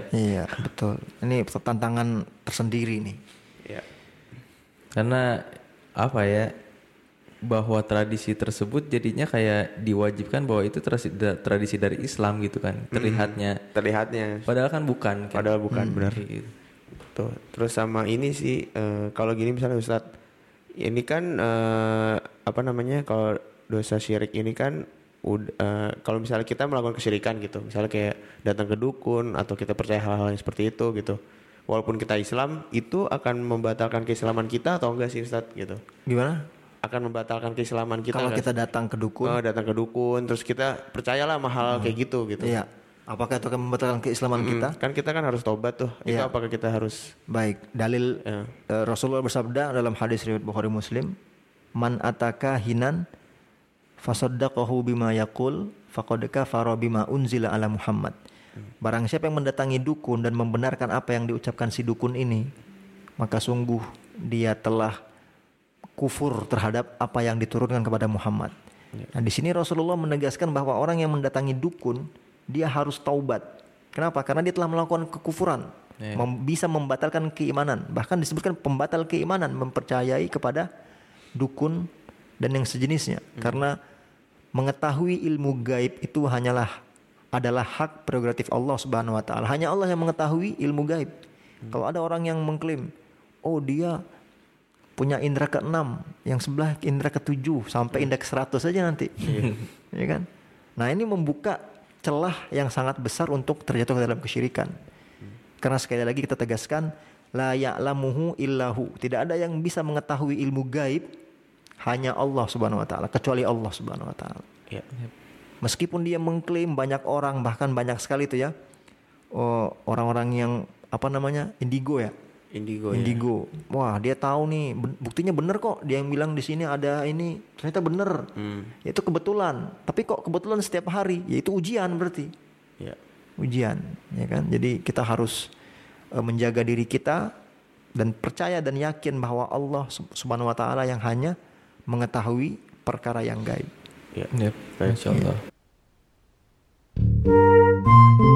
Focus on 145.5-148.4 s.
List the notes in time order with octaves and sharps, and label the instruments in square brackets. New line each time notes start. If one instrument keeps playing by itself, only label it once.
[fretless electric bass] D1
[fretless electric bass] G2 [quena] A#4
[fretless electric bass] A#2 [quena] C6
[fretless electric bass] C3 A3 [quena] C6